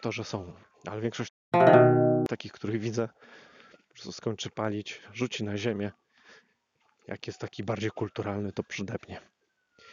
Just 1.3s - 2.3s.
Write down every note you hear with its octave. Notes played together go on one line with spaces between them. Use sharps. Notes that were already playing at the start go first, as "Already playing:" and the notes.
F3
C3
D#3
B2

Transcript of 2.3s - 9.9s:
takich, których widzę, prostu skończy palić, rzuci na ziemię. Jak jest taki bardziej kulturalny, to przydepnie.